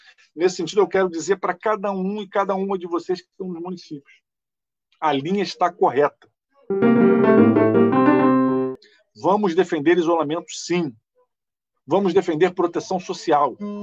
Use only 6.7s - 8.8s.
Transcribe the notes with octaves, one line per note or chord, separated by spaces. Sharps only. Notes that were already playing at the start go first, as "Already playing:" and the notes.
Already playing: G3
C3 A#3
A#3
G3
A#3
C3
A3
A2 A#3
A2 A3
G3 A#3
C3 C4
D4
C3
C4
C3
C3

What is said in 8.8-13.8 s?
Vamos defender isolamento, sim. Vamos defender proteção social.